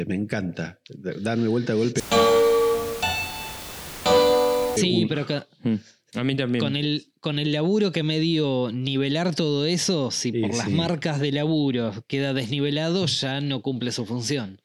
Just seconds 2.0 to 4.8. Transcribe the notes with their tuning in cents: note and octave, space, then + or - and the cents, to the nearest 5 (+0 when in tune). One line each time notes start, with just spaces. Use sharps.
A#3 -15 D4 -45 G5 +35
F#5 -10 A5 +0
B3 +0 D4 +0